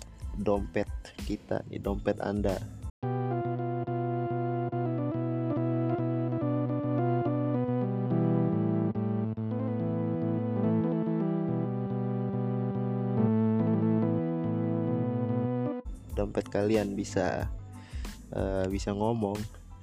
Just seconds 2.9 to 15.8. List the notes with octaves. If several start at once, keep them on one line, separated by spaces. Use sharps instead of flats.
B2 G4
F4
B2
F4
B2 F4
B2
B2 F4
E4
D4
B2 E4
D4
B2 E4
F4
B2 E4
E4
B2 D4
D4
B2
F4
B2 D4
B3
B2
G3
E3 G3
A2
A2 G3
A2
B3
C4
B3
E3
A2
G3
E3 A3
B3
A3
E3
G3
B2
B2
B2
B2
A2 A3
E3 B3
A3
G3
A3
E3 B3
A2
B2
B2
D4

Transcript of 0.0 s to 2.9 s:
dompet kita nih dompet anda